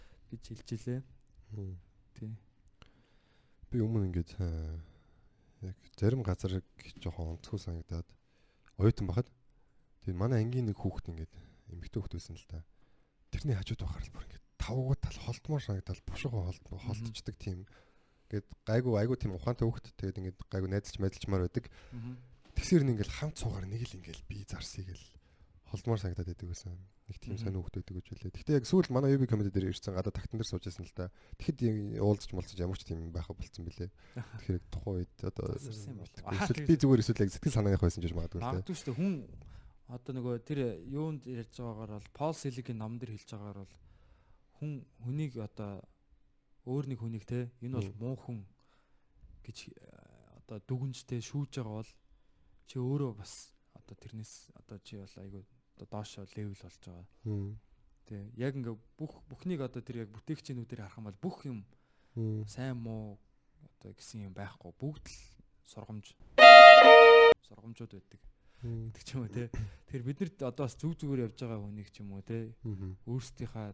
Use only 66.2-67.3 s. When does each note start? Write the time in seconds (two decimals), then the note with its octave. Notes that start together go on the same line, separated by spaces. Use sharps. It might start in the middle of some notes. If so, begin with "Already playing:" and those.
66.39 D#5 F5
66.82 A#4 D#5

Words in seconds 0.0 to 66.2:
гэж хэлж илээ. Тий. Би өмнө ингээд аа, яг зарим газар жоохон онцгой санагдаад оюутан бахад тэгээд манай ангийн нэг хүүхэд ингээд эмэгтэй хүүхэд байсан л та. Тэрний хажууд байхаар л бүр ингээд тавгуу тал холдмоор санагдал бушууга холд холдчихдаг тийм ингээд гайгүй айгүй тийм ухаантай хөвгт тэгээд ингээд гайгүй найзалж мэдэлчмаар байдаг. Тэгсэр нь ингээл хамт суугаар нэг л ингээл би зарсыг л холдмоор санагдаад байдаг байсан. Нэг тийм сонир хөвгт байдаг гэж үлээ. Гэхдээ яг сүүл манай UB comedy дээр ирсэн гадаа тагтан дээр суужсэн л да. Тэгэхэд уулзч муулзч ямар ч тийм байха болцсон бэлээ. Тэгэхээр тухайн үед одоо би зүгээр эсвэл яг сэтгэл санааных байсан гэж магадгүй л дээ. Магадгүй шүү дээ хүн одоо нөгөө тэр юунд ярьж байгаагаар бол Пол Силигийн ном дээр хэлж байгаагаар бол хүн хүнийг одоо өөр нэг хүнийг те энэ бол муу хүн гэж э, одоо дүгнжтэй шүүж байгаа бол чи өөрөө бас одоо тэрнээс одоо чи бол айгүй одоо доошо левел болж байгаа. Тэ яг ингээ бүх бүхнийг одоо тэр яг бүтээгчнүүдээр харах юм бол бүх юм сайн муу одоо гэсэн юм байхгүй. Бүгд л сургамж